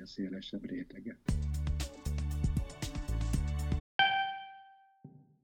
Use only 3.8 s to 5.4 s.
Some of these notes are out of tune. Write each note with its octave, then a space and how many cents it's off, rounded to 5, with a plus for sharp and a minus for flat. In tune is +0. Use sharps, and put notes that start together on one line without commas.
G5 -10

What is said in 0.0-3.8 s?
szélesebb rétege.